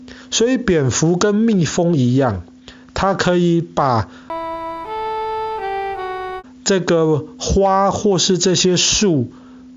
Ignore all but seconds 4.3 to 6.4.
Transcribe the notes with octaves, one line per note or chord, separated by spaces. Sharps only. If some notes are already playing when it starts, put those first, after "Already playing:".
Already playing: E4
A4
G4
F#4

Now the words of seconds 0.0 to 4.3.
所以蝙蝠跟蜜蜂一样，它可以把